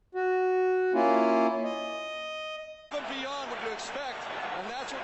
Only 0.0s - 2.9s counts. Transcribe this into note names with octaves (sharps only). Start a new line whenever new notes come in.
F#4
A#3 C#4 E4 F4
D#5